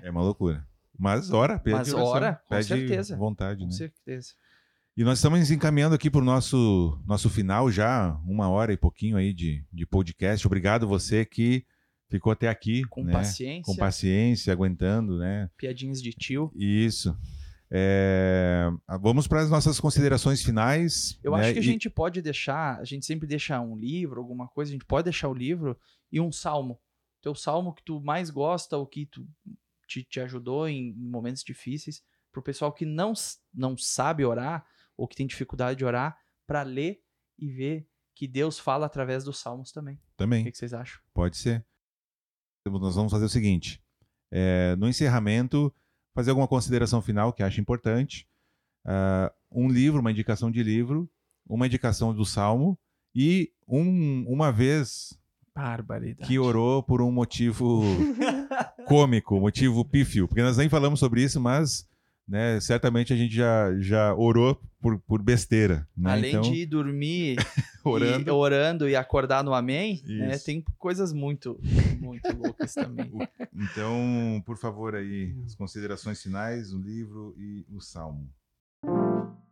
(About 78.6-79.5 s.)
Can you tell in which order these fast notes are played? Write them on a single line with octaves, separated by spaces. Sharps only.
D4 F3 A#2 G3 A3